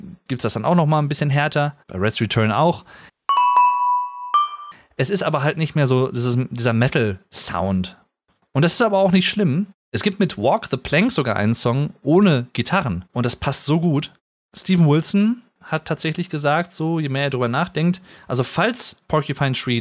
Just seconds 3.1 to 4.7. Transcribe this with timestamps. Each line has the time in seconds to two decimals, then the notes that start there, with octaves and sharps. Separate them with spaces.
3.29 C#6
3.37 B5
3.57 B5
4.34 D6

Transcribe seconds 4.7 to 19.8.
Es ist aber halt nicht mehr so dieser Metal-Sound. Und das ist aber auch nicht schlimm. Es gibt mit Walk the Plank sogar einen Song ohne Gitarren und das passt so gut. Steven Wilson hat tatsächlich gesagt, so je mehr er drüber nachdenkt, also falls Porcupine Tree